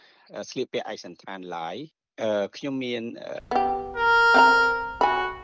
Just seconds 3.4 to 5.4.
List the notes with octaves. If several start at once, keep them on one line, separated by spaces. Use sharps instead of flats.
B3 G4
A#4
C4 F#5 A#5
F#4 G#5 B5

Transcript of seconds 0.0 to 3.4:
ស្លៀកពាក់ឯកសន្តានឡាយខ្ញុំមាន